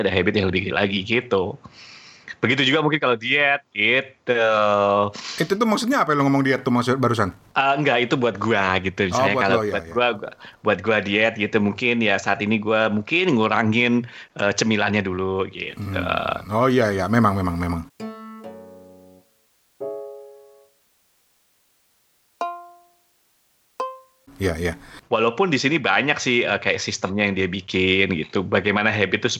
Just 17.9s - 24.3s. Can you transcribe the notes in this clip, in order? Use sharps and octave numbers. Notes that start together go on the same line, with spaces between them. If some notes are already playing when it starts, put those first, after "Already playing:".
A3
F#2
G#4 C#5 E5
F4
C5